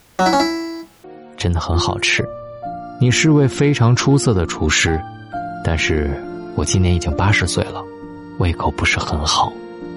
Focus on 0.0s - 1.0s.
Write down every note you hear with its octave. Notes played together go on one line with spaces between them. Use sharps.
F#3
E4
C#4
E4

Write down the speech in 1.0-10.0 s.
真的很好吃，你是位非常出色的厨师，但是我今年已经八十岁了，胃口不是很好。